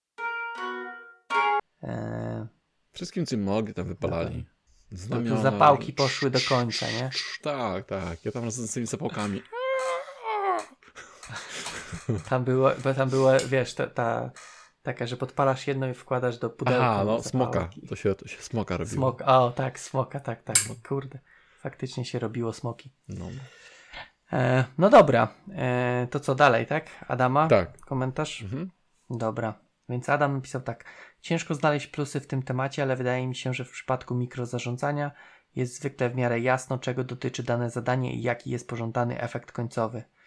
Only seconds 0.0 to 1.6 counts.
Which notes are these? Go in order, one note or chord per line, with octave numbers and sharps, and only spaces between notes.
A#4
B3 F#4
C#4 G#4 A#4